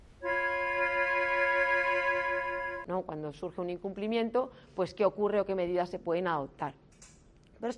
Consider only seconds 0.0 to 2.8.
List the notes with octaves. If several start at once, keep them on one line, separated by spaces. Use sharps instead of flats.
F4 C#5 B5 G#6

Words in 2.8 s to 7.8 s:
¿no? Cuando surge un incumplimiento, pues qué ocurre o qué medidas se pueden adoptar. Pero es